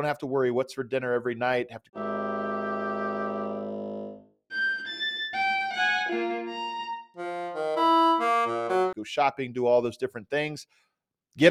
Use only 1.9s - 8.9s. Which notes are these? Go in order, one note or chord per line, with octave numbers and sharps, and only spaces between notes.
G#1 D#4 G4 E5
G6
A6
G5
F#5 G#5
A#3 F4
A#5
F3
D#3
E4
A#3
A#2
F#3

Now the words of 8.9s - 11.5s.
go shopping, do all those different things. Get